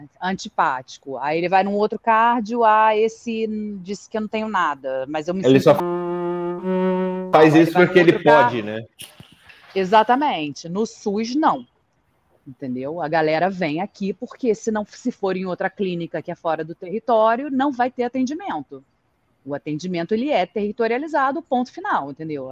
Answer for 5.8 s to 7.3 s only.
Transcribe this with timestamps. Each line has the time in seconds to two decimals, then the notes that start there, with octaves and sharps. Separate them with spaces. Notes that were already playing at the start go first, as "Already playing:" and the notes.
Already playing: F3
6.62 F#3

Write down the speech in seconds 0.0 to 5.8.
antipático. Aí ele vai num outro cardio, ah, esse disse que eu não tenho nada, mas eu me Ele só mal.